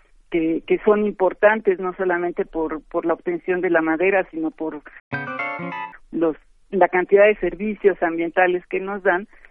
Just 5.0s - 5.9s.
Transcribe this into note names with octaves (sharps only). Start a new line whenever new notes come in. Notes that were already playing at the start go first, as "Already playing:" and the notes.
C#3 B3 G6
C4 C5 D6 F#6
D4 A4 C#5 F5
F3 C#4
G#4 A5 B5